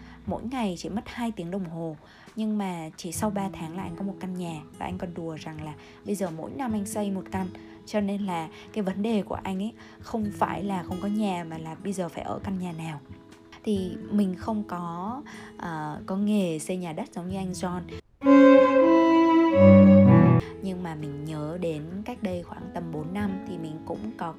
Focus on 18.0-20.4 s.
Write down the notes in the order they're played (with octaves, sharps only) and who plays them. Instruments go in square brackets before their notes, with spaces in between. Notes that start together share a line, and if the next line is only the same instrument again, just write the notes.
[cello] C#4 C5
E4
G2 C#5
B2 E3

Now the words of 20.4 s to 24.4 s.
nhưng mà mình nhớ đến cách đây khoảng tầm 4 năm thì mình cũng có